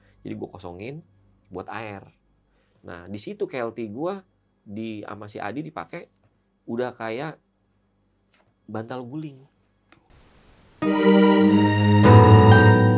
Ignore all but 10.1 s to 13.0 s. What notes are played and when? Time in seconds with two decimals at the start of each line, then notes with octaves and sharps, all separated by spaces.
10.82 G3 D#4 A#4 B5
11.38 G#2 A#5
12.03 F#2 A2 B3
12.51 G5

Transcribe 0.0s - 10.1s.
Jadi gue kosongin buat air. Nah, di situ Kelty gue di sama si Adi dipakai udah kayak bantal guling.